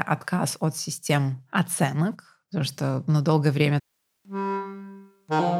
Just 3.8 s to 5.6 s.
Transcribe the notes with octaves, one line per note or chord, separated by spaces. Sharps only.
G3
D#3
F3